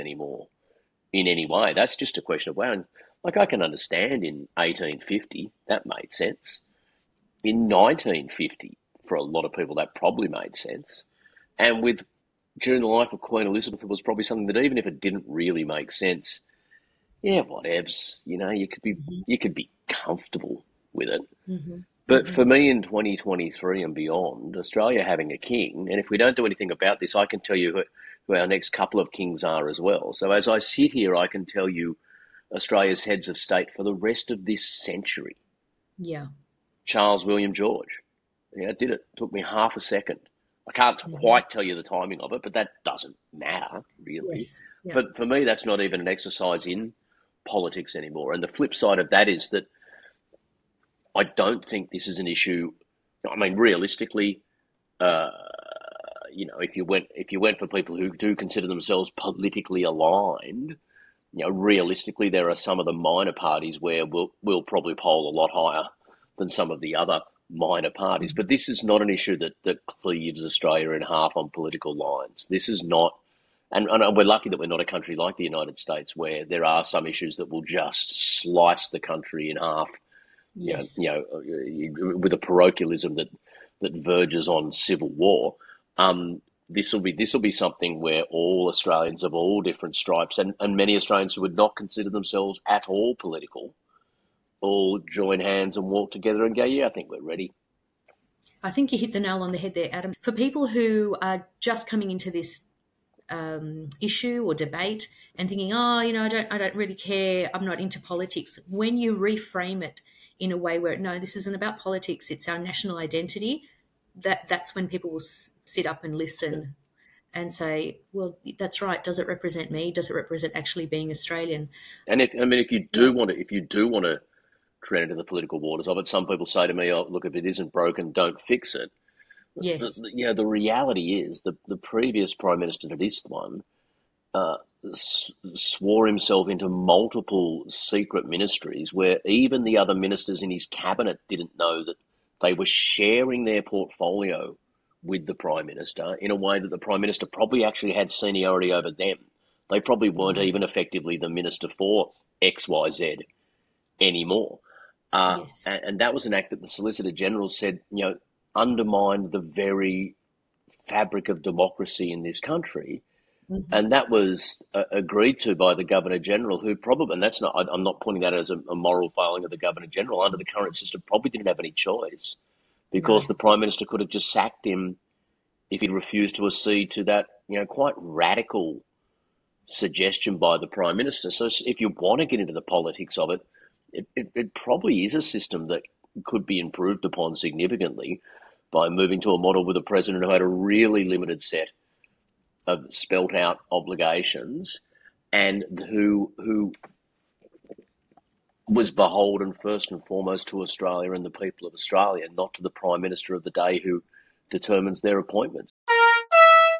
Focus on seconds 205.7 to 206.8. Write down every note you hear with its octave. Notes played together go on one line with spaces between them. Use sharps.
A#4
E5